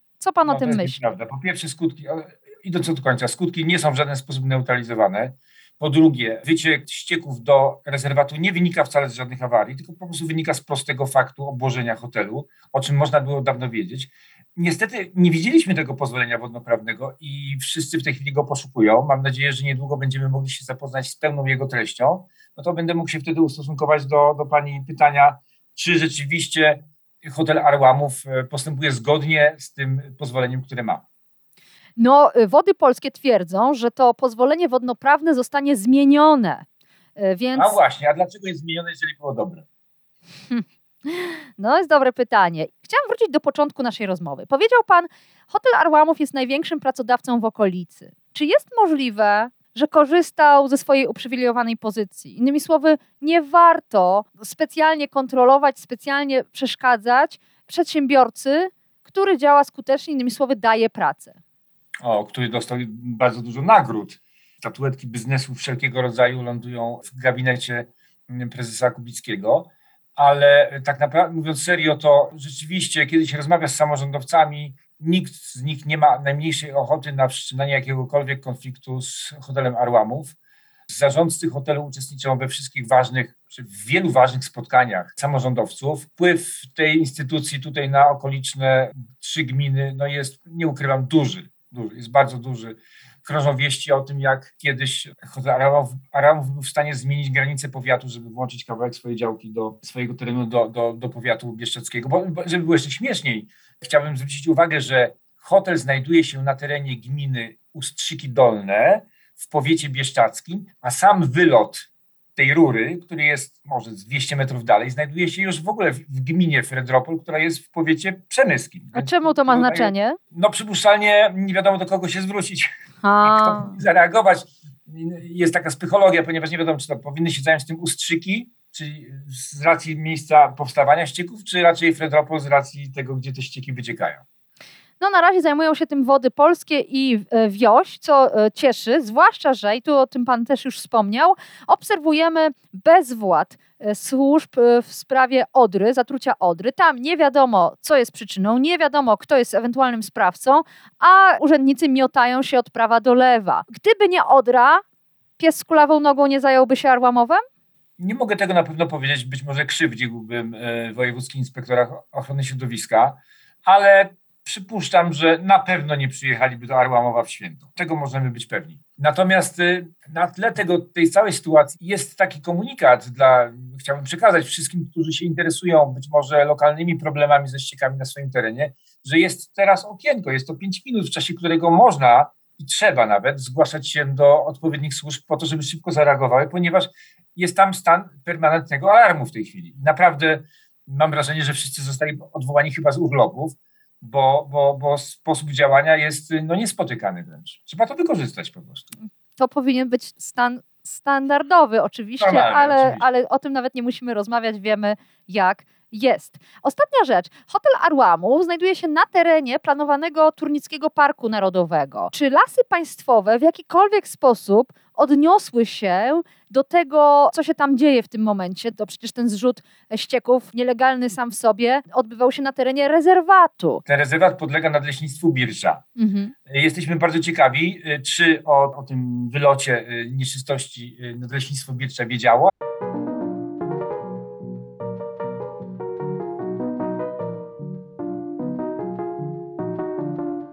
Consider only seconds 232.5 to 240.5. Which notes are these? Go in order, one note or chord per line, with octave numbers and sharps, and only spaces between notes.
A#4 D5
B2 F#3 G#4 B4
A#3 D4
B3 D#4
B2 F#3 D4 F4
D3 F3 F4 G#4
F#4 A#4
A#4 D5
G#4 B4
B2 F#3
B2 F#3
A#2 F#3 A#4 D5
A#4 D5
B2 F#3 A#4 D5
G#4 B4
B2 F#3
F#4 A#4
D3 F#3 F#4 A#4
F4 G#4
B2 F#3 D#4 F#4
B3 D#4
B2 F#3 D#4 F#4
B4 D#5
A#2 F3 A#4 D5
D3 F#3
B2 F#3 D4 F4
D3 F#3 B3 D#4
D#4 F#4
B2 F#3 F4 G#4
F4 G#4
D3 F3
A#2 F3 D#4 F#4
D#4 F#4
D3 F3 D4 F4
D4 F4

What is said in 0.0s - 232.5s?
Co pan no, o tym myśli? Prawda. Po pierwsze, skutki, idąc do końca, skutki nie są w żaden sposób neutralizowane. Po drugie, wyciek ścieków do rezerwatu nie wynika wcale z żadnych awarii, tylko po prostu wynika z prostego faktu obłożenia hotelu, o czym można było dawno wiedzieć. Niestety nie widzieliśmy tego pozwolenia wodnoprawnego i wszyscy w tej chwili go poszukują. Mam nadzieję, że niedługo będziemy mogli się zapoznać z pełną jego treścią. No to będę mógł się wtedy ustosunkować do, do Pani pytania, czy rzeczywiście hotel Arłamów e, postępuje zgodnie z tym pozwoleniem, które ma. No, y, wody polskie twierdzą, że to pozwolenie wodnoprawne zostanie zmienione. Y, więc... A właśnie, a dlaczego jest zmienione, jeżeli było dobre? No, jest dobre pytanie. Chciałam wrócić do początku naszej rozmowy. Powiedział pan, Hotel Arłamów jest największym pracodawcą w okolicy. Czy jest możliwe, że korzystał ze swojej uprzywilejowanej pozycji? Innymi słowy, nie warto specjalnie kontrolować, specjalnie przeszkadzać przedsiębiorcy, który działa skutecznie, innymi słowy, daje pracę o, który dostał bardzo dużo nagród. Statuetki biznesu wszelkiego rodzaju lądują w gabinecie prezesa Kubickiego. ale tak naprawdę mówiąc serio, to rzeczywiście, kiedy się rozmawia z samorządowcami, nikt z nich nie ma najmniejszej ochoty na wszczynanie jakiegokolwiek konfliktu z hotelem Arłamów. Zarządcy hotelu uczestniczą we wszystkich ważnych, czy w wielu ważnych spotkaniach samorządowców. Wpływ tej instytucji tutaj na okoliczne trzy gminy no jest, nie ukrywam, duży, duży jest bardzo duży. Krążą wieści o tym, jak kiedyś hotel Aramów, Aramów był w stanie zmienić granicę powiatu, żeby włączyć kawałek swojej działki do swojego terenu, do, do, do powiatu bieszczadzkiego. Bo, bo żeby było jeszcze śmieszniej, chciałbym zwrócić uwagę, że hotel znajduje się na terenie gminy Ustrzyki Dolne, w powiecie bieszczackim, a sam wylot tej rury, który jest może z 200 metrów dalej, znajduje się już w ogóle w, gminie Fredropol, która jest w powiecie przemyskim. A czemu to ma znaczenie? No przypuszczalnie nie wiadomo do kogo się zwrócić, A. kto zareagować. Jest taka psychologia, ponieważ nie wiadomo, czy to powinny się zająć tym ustrzyki, czyli z racji miejsca powstawania ścieków, czy raczej Fredropol z racji tego, gdzie te ścieki wyciekają. No na razie zajmują się tym wody polskie i e, wioś, co e, cieszy, zwłaszcza, że, i tu o tym Pan też już wspomniał, obserwujemy bezwład e, służb w sprawie Odry, zatrucia Odry. Tam nie wiadomo, co jest przyczyną, nie wiadomo, kto jest ewentualnym sprawcą, a urzędnicy miotają się od prawa do lewa. Gdyby nie Odra, pies z kulawą nogą nie zająłby się Arłamowem? Nie mogę tego na pewno powiedzieć, być może krzywdziłbym wojewódzki inspektora ochrony środowiska, ale przypuszczam, że na pewno nie przyjechaliby do Arłamowa w święto. Tego możemy być pewni. Natomiast y, na tle tego, tej całej sytuacji jest taki komunikat dla, chciałbym przekazać wszystkim, którzy się interesują być może lokalnymi problemami ze ściekami na swoim terenie, że jest teraz okienko, jest to 5 minut, w czasie którego można i trzeba nawet zgłaszać się do odpowiednich służb po to, żeby szybko zareagowały, ponieważ jest tam stan permanentnego alarmu w tej chwili. Naprawdę mam wrażenie, że wszyscy zostali odwołani chyba z urlopów, bo, bo, bo sposób działania jest no, niespotykany wręcz. Trzeba to wykorzystać po prostu. To powinien być stan standardowy oczywiście, ale, oczywiście. ale o tym nawet nie musimy rozmawiać, wiemy jak jest. Ostatnia rzecz. Hotel Arłamów znajduje się na terenie planowanego Turnickiego Parku Narodowego. Czy lasy państwowe w jakikolwiek sposób odniosły się do tego, co się tam dzieje w tym momencie? To przecież ten zrzut ścieków, nielegalny sam w sobie, odbywał się na terenie rezerwatu. Ten rezerwat podlega nadleśnictwu Birsza. Mhm. Jesteśmy bardzo ciekawi, y, czy o, o tym wylocie y, nieczystości y, nadleśnictwo Birsza wiedziało,